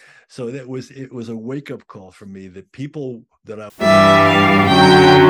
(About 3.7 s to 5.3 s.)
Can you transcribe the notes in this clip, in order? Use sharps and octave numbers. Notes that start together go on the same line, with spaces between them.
G2 E3 G3 E5
F5
F#2 D3 F#3 G5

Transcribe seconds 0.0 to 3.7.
So that was it was a wake up call for me that people that I